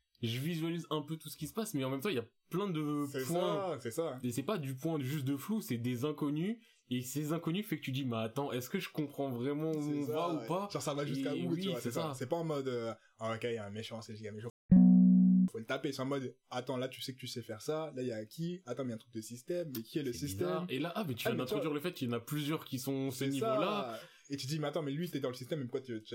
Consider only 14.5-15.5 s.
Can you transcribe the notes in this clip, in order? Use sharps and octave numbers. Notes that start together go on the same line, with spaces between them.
F#3 B3